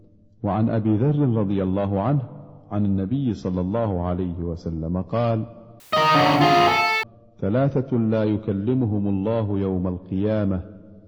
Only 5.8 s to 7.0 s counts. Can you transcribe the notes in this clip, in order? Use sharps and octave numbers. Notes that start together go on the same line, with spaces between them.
A#4 D#5
D3 C#4
F4 G#4
A4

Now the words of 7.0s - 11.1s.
ثلاثة لا يكلمهم الله يوم القيامة